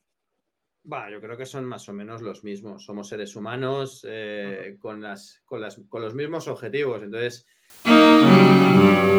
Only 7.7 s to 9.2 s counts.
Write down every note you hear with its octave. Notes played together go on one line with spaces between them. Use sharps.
A#3 D#4
C#3 F#3 G3
G2